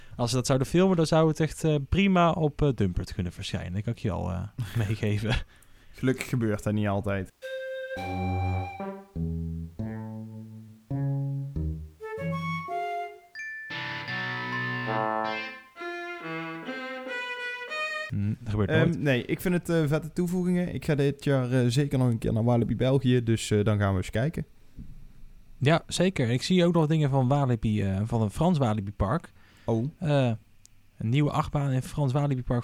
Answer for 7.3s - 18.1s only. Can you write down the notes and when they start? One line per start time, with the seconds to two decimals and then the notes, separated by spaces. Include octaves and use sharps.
7.42 C5
7.97 F#2 G5
8.80 G3
9.16 E2
9.79 A2
10.91 C#3
11.56 D#2
12.01 A4
12.18 F#2 E3 C#5
12.31 C#6
12.68 F#4 G#4 F5
13.35 A6 D7
13.71 E3 D4
14.08 B2 F#3 A6
14.52 C6 A6
14.86 A2
15.25 C4
15.77 F4
16.23 E3
16.65 C4
17.08 B4
17.38 B4
17.69 D#5